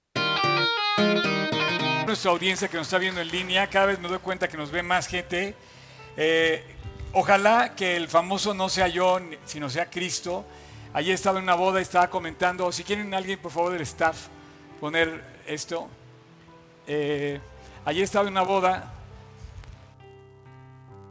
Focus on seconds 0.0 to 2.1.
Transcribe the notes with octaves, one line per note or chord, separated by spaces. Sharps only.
D#3 G3 F4
G4
D3 F3
A#4
G#4
F3 G#3 F4
F4
D#3 G3 D#4
D#3 G3 D#4
F4
F3 D#4
C3 D#3 D#4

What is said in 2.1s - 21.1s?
nuestra audiencia que nos está viendo en línea. Cada vez me doy cuenta que nos ve más gente. Eh, ojalá que el famoso no sea yo, sino sea Cristo. Ayer estaba en una boda y estaba comentando. Si quieren alguien, por favor, del staff, poner esto. Eh, ayer estaba en una boda